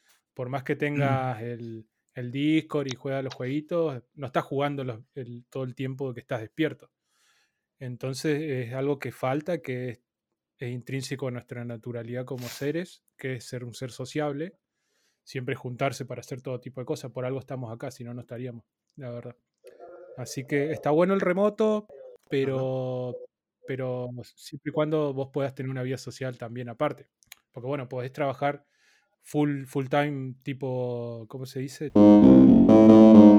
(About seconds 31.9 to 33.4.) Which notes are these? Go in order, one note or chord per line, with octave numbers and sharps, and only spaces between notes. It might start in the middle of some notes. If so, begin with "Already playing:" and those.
G#2
C2
F#1
A2
A2
G#2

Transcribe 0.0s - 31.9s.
Por más que mm. tengas el, el Discord y juegas los jueguitos, no estás jugando todo el tiempo que estás despierto. Entonces es algo que falta, que es, intrínseco a nuestra naturalidad como seres, que es ser un ser sociable, siempre juntarse para hacer todo tipo de cosas. Por algo estamos acá, si no, no estaríamos, la verdad. Así que está bueno el remoto, pero, pero siempre y cuando vos puedas tener una vida social también aparte. Porque bueno, podés trabajar full, full time tipo, ¿cómo se dice?